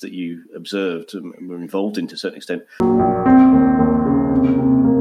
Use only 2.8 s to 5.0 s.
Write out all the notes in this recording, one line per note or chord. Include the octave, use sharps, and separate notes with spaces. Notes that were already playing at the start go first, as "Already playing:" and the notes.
Already playing: A#1 A#2 F#3
A#1
C4
D#2
D#2
C#3
C3
C3
A#3